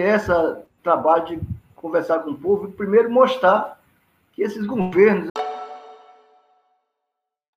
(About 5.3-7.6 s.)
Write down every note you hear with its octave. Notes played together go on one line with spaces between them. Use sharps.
A4 D5 F#5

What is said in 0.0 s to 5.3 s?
esse trabalho de conversar com o povo e primeiro mostrar que esses governos